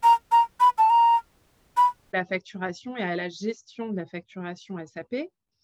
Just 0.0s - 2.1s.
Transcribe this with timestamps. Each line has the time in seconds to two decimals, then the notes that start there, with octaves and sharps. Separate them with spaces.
0.04 A#5
0.32 A#5
0.60 B5
0.78 A5
0.90 A#5
1.77 B5